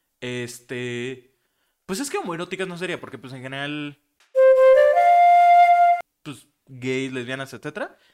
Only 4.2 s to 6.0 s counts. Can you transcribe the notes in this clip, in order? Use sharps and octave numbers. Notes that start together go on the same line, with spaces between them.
C5
C5
D5
F5